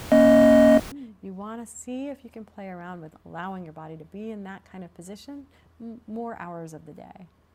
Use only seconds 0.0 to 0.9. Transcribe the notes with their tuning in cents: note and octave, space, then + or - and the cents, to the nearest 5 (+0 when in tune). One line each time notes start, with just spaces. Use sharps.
A#3 +15 C#4 +0 D#5 +5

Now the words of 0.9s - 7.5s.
Mm. You want to see if you can play around with allowing your body to be in that kind of position m- more hours of the day.